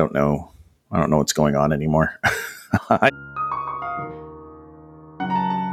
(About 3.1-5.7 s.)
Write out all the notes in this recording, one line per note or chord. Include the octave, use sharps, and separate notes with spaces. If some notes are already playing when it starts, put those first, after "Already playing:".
Already playing: C#2 C#3 F6
D#6
C#6
C#6
F5
D#2 D#3
F#2 C#3 F#5
A#5
A5
A5